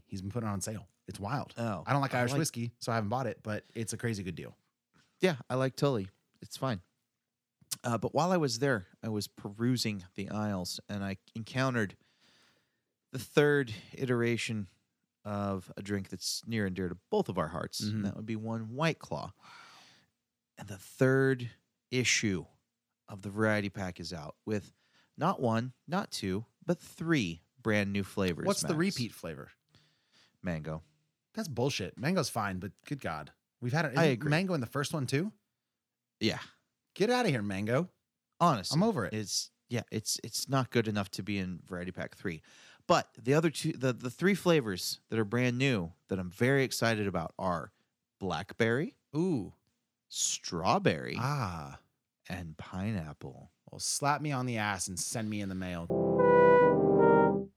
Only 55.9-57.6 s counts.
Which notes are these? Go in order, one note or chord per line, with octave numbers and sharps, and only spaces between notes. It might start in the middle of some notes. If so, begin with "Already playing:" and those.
Already playing: F2 C3 E3 G3
B4
E2 C3 D#3 G3
A#4